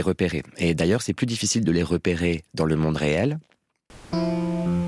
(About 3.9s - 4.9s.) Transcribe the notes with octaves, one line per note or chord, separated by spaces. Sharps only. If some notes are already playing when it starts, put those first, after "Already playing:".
F3 E4
F2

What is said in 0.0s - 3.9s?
repérer. Et d'ailleurs, c'est plus difficile de les repérer dans le monde réel